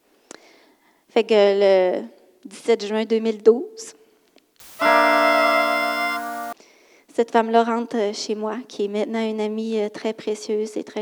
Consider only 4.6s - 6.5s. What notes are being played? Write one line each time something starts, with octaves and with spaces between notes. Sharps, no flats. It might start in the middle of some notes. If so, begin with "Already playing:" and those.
A#3 D4 E5 F5 C6